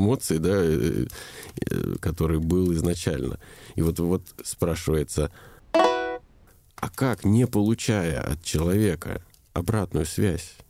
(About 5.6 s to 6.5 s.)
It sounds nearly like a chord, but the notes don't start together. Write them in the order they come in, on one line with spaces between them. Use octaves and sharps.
E4 F#4 B4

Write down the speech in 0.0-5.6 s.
эмоций, да, э, э, который был изначально. И вот, вот спрашивается,